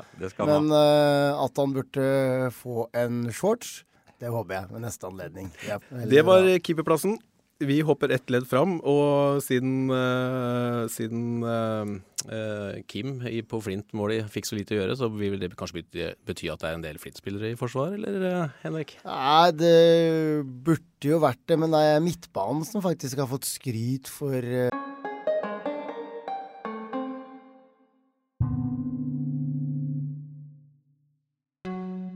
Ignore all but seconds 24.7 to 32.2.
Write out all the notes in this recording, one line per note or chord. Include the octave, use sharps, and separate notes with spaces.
C#4
G#4
D#5
G#3
D4
A#4
G5
A3
C4
A#2 D3 B3 C4
F#3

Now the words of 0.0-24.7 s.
Ja, skal han Men uh, at han burde få en shorts, det håper jeg ved neste anledning. Det, Det var keeperplassen. Vi hopper ett ledd fram, og siden, uh, siden uh, Kim i, på Flint-målet fikk så lite å gjøre, så vil det kanskje bety, bety at det er en del Flint-spillere i forsvar, eller Henrik? Nei, det burde jo vært det, men det er midtbanen som faktisk har fått skryt for